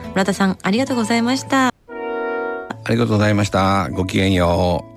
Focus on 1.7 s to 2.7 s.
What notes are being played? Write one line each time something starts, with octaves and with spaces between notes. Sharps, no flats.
B3 C#4 E4 F#4 A#4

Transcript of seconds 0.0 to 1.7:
村田さんありがとうございました。